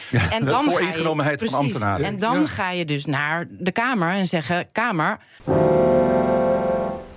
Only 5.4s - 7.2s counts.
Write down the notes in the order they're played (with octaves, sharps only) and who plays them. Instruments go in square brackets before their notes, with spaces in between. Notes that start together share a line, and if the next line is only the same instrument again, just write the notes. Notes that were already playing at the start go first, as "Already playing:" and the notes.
[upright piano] E2 B2 D#3 [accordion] F3 G3 A3 [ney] C5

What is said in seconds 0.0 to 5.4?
vinden. En dan vooringenomenheid van ambtenaren. En dan Ja. ga je dus naar de Kamer en zeggen: Kamer,